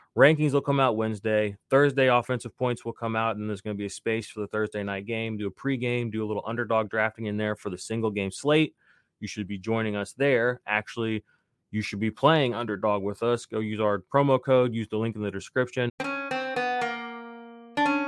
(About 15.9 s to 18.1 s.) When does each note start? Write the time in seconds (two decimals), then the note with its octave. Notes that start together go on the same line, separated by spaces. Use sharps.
16.00 C4
16.04 C#4
16.31 C4
16.56 B3
16.81 A#3
17.77 D4
17.85 C#4